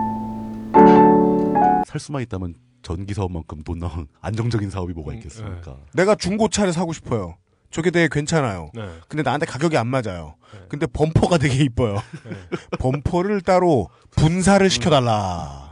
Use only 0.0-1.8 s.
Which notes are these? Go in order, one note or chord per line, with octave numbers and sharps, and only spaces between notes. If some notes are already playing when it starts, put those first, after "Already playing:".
Already playing: A2 A5
D3 F#3 A3 A5
A5
G#5
F#5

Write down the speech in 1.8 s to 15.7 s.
살 수만 있다면 전기 사업만큼 돈 나온 안정적인 사업이 뭐가 있겠습니까? 내가 중고차를 사고 싶어요. 저게 되게 괜찮아요. 네. 근데 나한테 가격이 안 맞아요. 근데 범퍼가 되게 이뻐요. 범퍼를 따로 분사를 시켜달라.